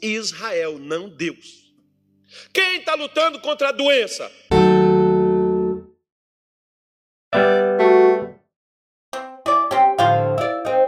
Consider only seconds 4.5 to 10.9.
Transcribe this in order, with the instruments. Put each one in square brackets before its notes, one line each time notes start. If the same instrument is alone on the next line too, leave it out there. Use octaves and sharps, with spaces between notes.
[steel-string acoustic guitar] D#2 D#3 F#3 A3 F#4 A4
[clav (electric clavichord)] G3 B3 E5 [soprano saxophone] D5
[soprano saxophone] A3 [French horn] F#4
[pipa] C4
[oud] E4 [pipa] G#4 D5
[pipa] C4 C#4 [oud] G4
[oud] A2 D3 F3 [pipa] F4 C5 F5
[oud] E4 D5
C4 D#4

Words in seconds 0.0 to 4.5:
Israel, não Deus. Quem está lutando contra a doença?